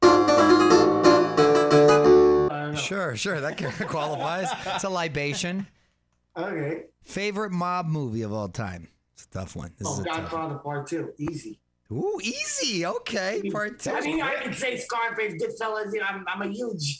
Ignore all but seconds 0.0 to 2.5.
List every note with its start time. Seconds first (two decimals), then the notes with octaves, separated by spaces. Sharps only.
0.03 G#2 D4 F4
0.28 D4
0.37 G#2 E4
0.49 F4
0.60 G#4
0.70 A1 F4 A4
1.04 E3 D4 F4
1.38 D3 E4
1.55 E4
1.71 D3 E4
1.88 G#4 B4
2.05 D2